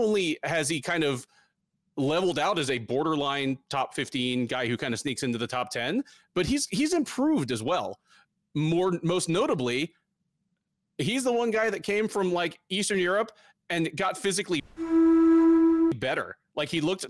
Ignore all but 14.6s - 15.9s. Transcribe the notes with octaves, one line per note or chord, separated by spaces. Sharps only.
E4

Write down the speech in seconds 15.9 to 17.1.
better. Like he looked